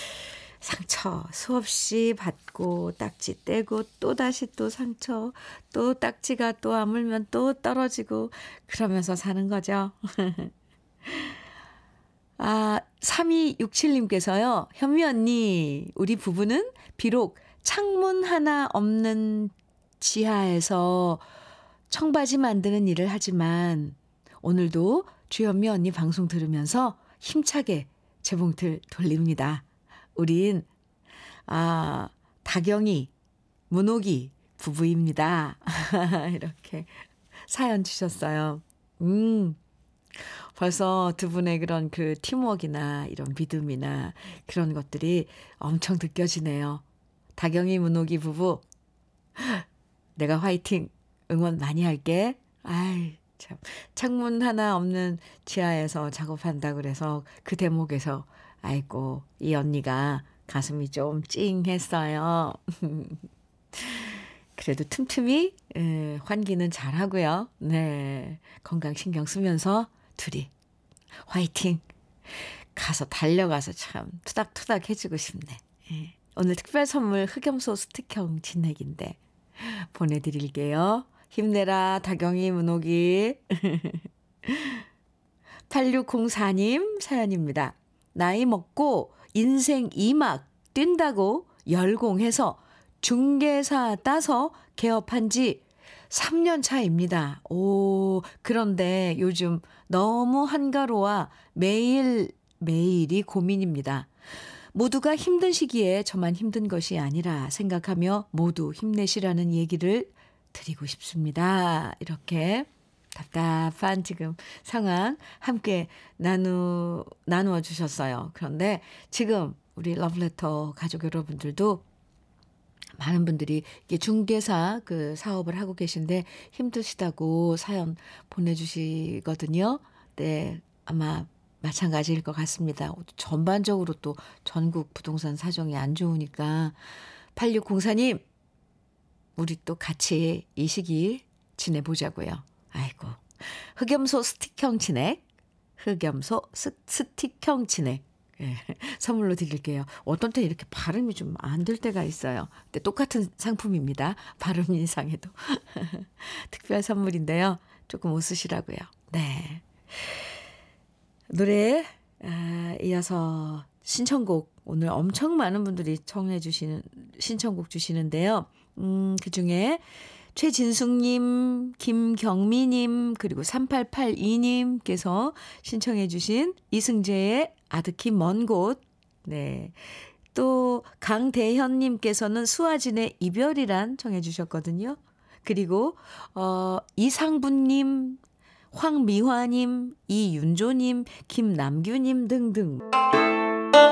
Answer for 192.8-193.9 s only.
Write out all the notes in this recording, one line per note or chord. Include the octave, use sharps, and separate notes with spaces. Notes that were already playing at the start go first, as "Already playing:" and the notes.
Already playing: A3 B4
C4
A3 E4 A4
D4